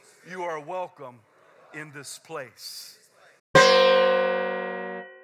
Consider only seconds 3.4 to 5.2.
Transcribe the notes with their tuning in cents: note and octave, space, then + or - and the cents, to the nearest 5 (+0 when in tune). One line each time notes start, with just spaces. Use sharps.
F#3 +20 A#3 +40 C5 +0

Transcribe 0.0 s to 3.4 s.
you are welcome in this place.